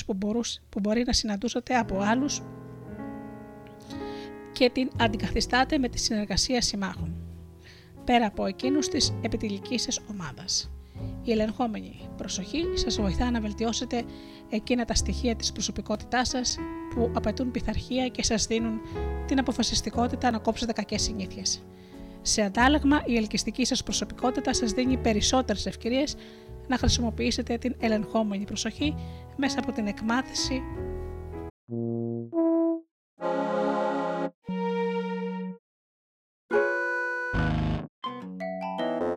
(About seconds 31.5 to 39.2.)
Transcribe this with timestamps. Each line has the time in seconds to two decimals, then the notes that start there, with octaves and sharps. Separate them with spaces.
31.70 A#2
32.34 E4
33.20 F3 G#3 C#4
34.49 F#3 A#4
36.51 F4 G#4 B4 C#5
37.34 G#1 D#2
38.04 C2 B3 C6
38.22 F#2
38.40 E5 F#5
38.61 G5 A5 B5
38.78 E3 B3 D#4 C#5 D#5 G7
39.00 F2